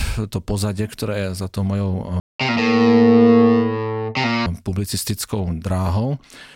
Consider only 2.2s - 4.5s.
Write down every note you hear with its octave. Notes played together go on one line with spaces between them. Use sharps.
C3
A#2
A2 A#3
C3
A#2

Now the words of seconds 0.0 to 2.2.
to pozadie, ktoré je za tou mojou e,